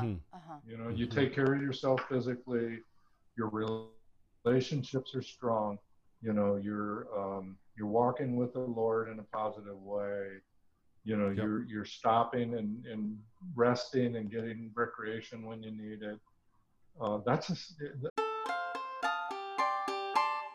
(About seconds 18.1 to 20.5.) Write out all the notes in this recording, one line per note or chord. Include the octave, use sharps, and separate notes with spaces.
A4
C5 F5
C5
F5 A5 D#6
G4
D5 G5 C6
G4
D5 A5 C6